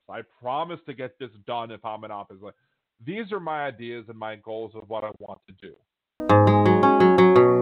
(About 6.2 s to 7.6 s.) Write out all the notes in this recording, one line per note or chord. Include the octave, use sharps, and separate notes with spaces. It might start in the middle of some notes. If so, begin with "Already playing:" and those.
Already playing: B3 D#4
G#2
G#3
F#3
C#4
F#3
F#3
B2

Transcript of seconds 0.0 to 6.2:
I promise to get this done if I'm in office. Like, these are my ideas and my goals of what I want to do.